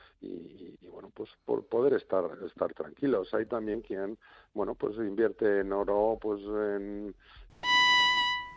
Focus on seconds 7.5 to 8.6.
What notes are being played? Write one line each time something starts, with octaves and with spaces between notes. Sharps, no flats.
B5